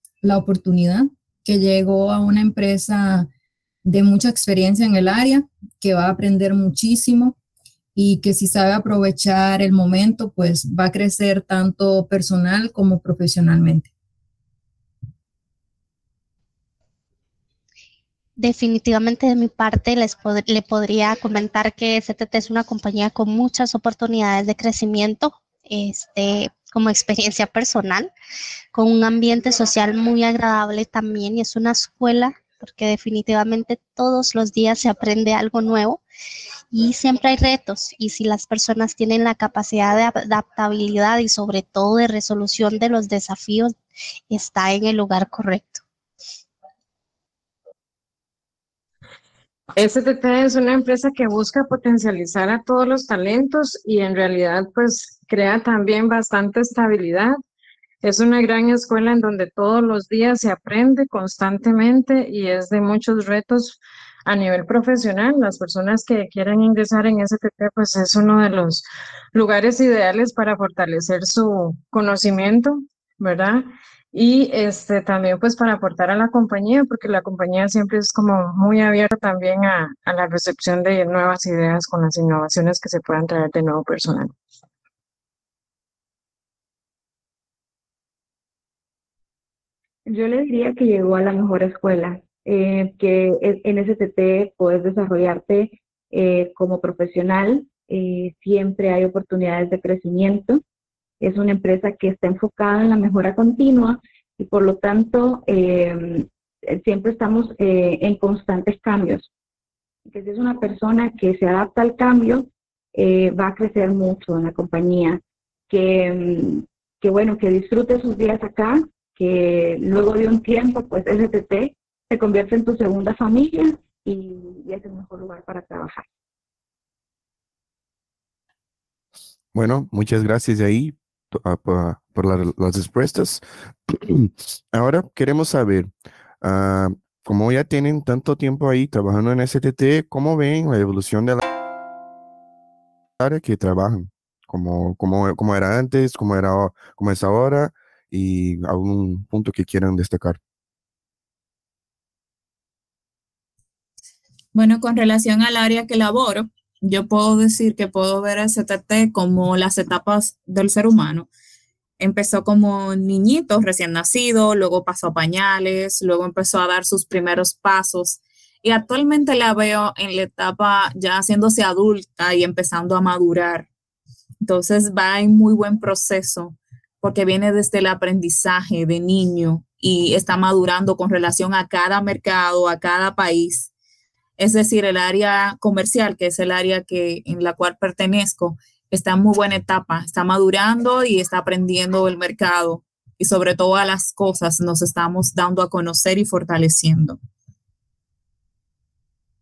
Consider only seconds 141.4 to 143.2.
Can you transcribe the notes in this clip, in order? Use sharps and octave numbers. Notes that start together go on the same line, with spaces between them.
F3 C4 E4 F5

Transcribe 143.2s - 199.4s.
área que trabajan? ¿Cómo, cómo, era antes, cómo, era, cómo es ahora? Y algún punto que quieran destacar. Bueno, con relación al área que laboro, yo puedo decir que puedo ver a STT como las etapas del ser humano empezó como niñito recién nacido, luego pasó a pañales, luego empezó a dar sus primeros pasos y actualmente la veo en la etapa ya haciéndose adulta y empezando a madurar. Entonces va en muy buen proceso porque viene desde el aprendizaje de niño y está madurando con relación a cada mercado, a cada país. Es decir, el área comercial, que es el área que, en la cual pertenezco, está en muy buena etapa, está madurando y está aprendiendo el mercado y sobre todas las cosas nos estamos dando a conocer y fortaleciendo.